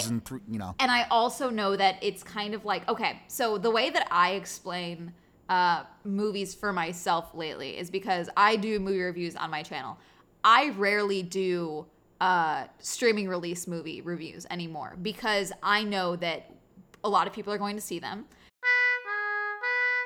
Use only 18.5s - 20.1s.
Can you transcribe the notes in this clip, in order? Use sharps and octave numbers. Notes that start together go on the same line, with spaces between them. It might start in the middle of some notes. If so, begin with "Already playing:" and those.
B4
G#4
B4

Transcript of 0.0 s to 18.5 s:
8,000, you know. and i also know that it's kind of like okay so the way that i explain uh, movies for myself lately is because i do movie reviews on my channel i rarely do uh, streaming release movie reviews anymore because i know that a lot of people are going to see them